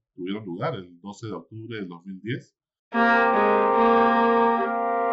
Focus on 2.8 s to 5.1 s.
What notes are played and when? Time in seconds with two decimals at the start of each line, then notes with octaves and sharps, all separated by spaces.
2.93 A#3 C4 G4 A#4
3.34 G#3
3.75 A#3
4.57 C4 G4 A#4 F5